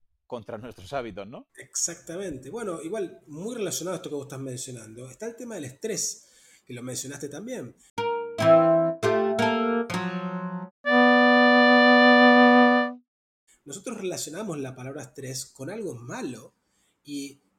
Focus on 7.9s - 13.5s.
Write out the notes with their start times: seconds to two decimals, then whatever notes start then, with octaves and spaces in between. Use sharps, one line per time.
7.98 A#4
8.38 E3 C4 E4
9.03 A3 F4 G4
9.39 A#3 A4
9.90 F3 F#3
10.87 B3 D5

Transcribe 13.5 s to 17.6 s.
Nosotros relacionamos la palabra estrés con algo malo y